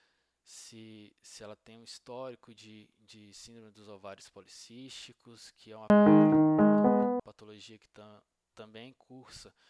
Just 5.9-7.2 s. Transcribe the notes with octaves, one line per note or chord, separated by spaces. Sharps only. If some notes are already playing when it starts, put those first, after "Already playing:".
Already playing: G#3
D#3
D#3
G#3
B3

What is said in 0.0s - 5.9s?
se, se ela tem um histórico de, de síndrome dos ovários policísticos, que é uma